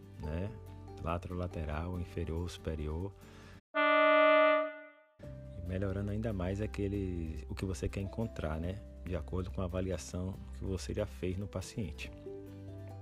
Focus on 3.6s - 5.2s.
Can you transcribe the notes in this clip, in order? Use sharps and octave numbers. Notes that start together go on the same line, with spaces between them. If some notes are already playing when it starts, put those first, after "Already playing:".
D4 D#5